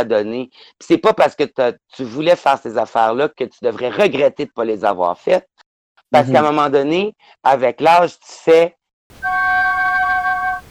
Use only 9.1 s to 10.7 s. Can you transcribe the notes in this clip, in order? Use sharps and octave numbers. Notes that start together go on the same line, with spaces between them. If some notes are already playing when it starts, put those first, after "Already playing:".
F#5 C#6 G6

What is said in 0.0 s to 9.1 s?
à donner. Puis c'est pas parce que tu voulais faire ces affaires-là que tu devrais regretter de ne pas les avoir faites. Parce qu'à un moment donné, avec l'âge, tu fais